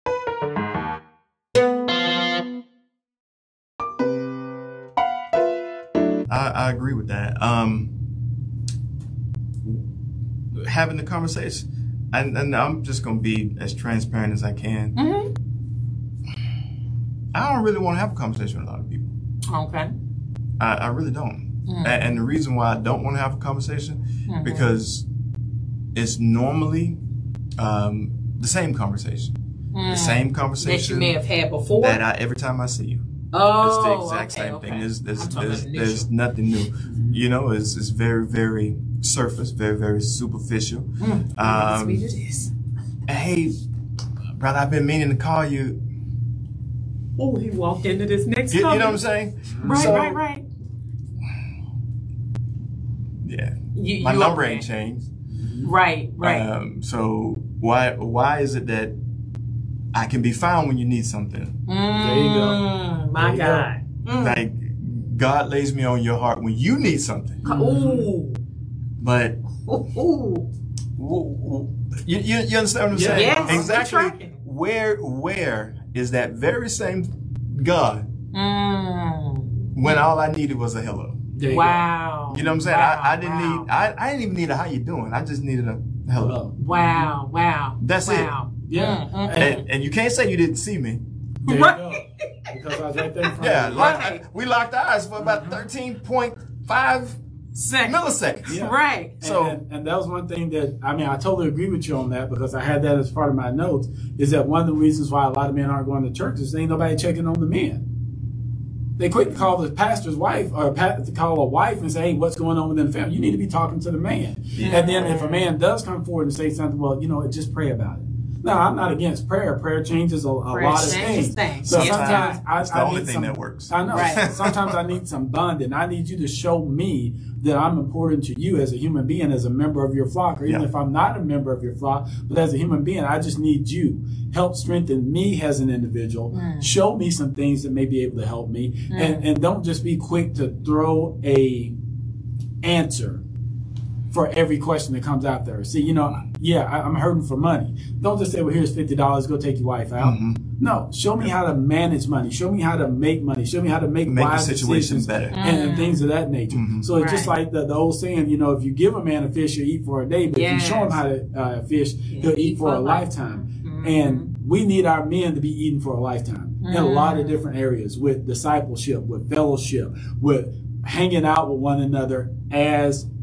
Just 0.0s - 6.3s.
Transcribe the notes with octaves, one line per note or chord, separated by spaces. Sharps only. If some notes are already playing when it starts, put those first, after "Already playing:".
B4
A#4
D3
G#2
D#2
B3
F4 C5
D6
C3 B4
F5 F#5 B5
F4 B4 E5
F#3 A3 D4 E4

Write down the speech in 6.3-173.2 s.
I, I agree with that. Um, having the conversation, and, and I'm just going to be as transparent as I can. Mm-hmm. I don't really want to have a conversation with a lot of people. Okay. I, I really don't. Mm. A- And, the reason why I don't want to have a conversation Mhm. because it's normally um, the same conversation, the same conversation That you may have had before. that I every time I see you. oh, It's the exact okay, same okay. thing. There's there's there's, there's nothing new. You know, it's it's very very surface, very very superficial. Mm. Um, Sweet it is. Hey, brother, I've been meaning to call you. Oh, he walked into this next. You, you know what I'm saying? Right, So, right, right. Yeah, You, my you number okay. ain't changed. Right, right. Um, so why why is it that I can be found when you need something? mm, you go. My There you God. Mm. Like God lays me on your heart when you need something. Ooh. But Ooh. Ooh. w- w- you, you, you understand what I'm Yeah. saying? Yes, exactly. Where where is that very same God Mm. when all I needed was a hello? You Wow. You know what I'm saying? Wow, I, I didn't wow. need I, I didn't even need a how you doing. I just needed a hello. Hello. Wow. Wow. That's it. wow. Yeah. Mm, mm, mm. And, and you can't say you didn't see me. There you Right. go. Because I was right there in front Yeah, of you. like, Right. we locked eyes for about 13.5 Second. milliseconds. Yeah. Right. And- So- and, and that was one thing that I mean I totally agree with you on that because I had that as part of my notes is that one of the reasons why a lot of men aren't going to church is ain't nobody checking on the men. They quick to call the pastor's wife or pa- to call a wife and say, "Hey, what's going on within the family?" You need to be talking to the man. And then if a man does come forward and say something, well, you know, just pray about it. No, I'm not against prayer. Prayer changes a, a Prayer lot of things. things. So Yes. sometimes I, It's the I only need thing some- that works. I know. Right. Sometimes I need some bonding. I need you to show me that I'm important to you as a human being, as a member of your flock, or even Yeah. if I'm not a member of your flock, but as a human being, I just need you. Help strengthen me as an individual. Mm. Show me some things that may be able to help me, and and don't just be quick to throw a answer for every question that comes out there. See, you know, yeah, I, I'm hurting for money. Don't just say, well, here's fifty dollars, go take your wife out. Mm-hmm. No, show me how to manage money. Show me how to make money. Show me how to make, Make the wise situation decisions better. and, and things of that nature. Mhm. So it's just like the, the old saying, you know, if you give a man a fish, he'll eat for a day, but if you show him how to uh, fish, he'll eat for a lifetime. Mhm. And we need our men to be eating for a lifetime in a lot of different areas with discipleship, with fellowship, with hanging out with one another as